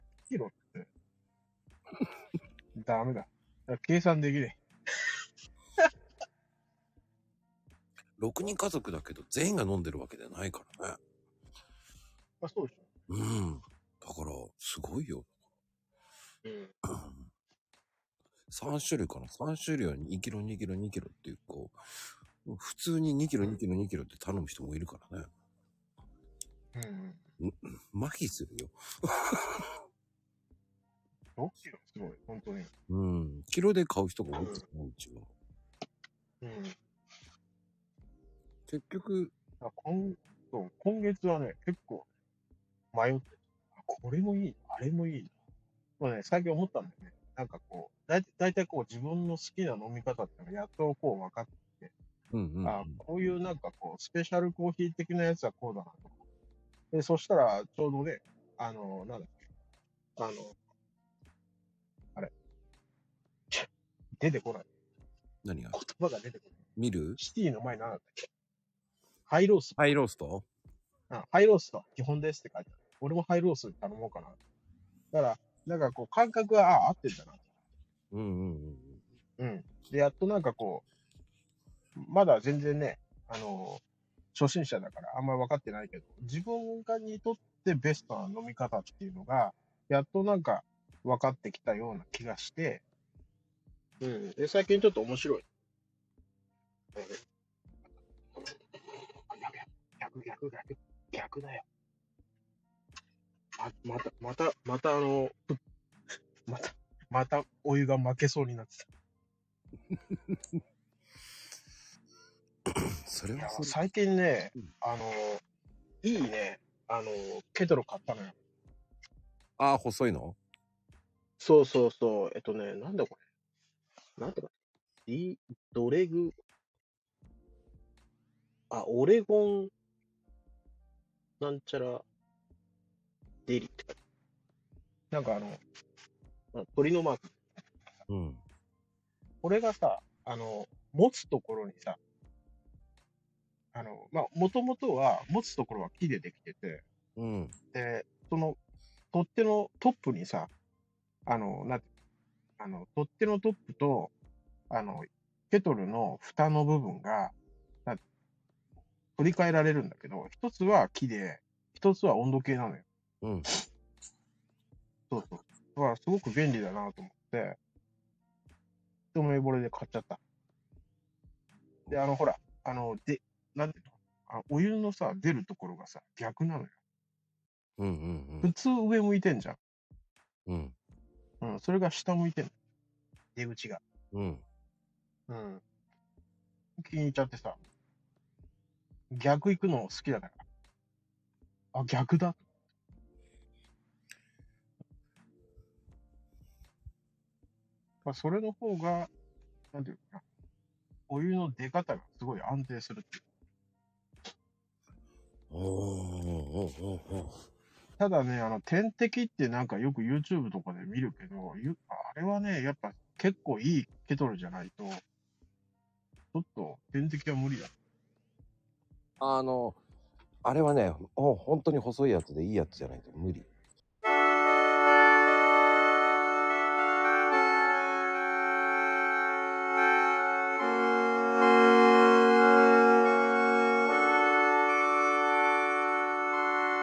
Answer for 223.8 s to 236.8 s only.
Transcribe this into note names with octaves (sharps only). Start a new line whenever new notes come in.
D4 F#4 A4 E5
D#5
D5
D#5
E5
F5
G5
C#4 F#4 A4 A5
A5
G#5
G5
G5
F#5
A#3 C#4 F#4 C6
C6
C#6
D4 F#4 A4
D6
C6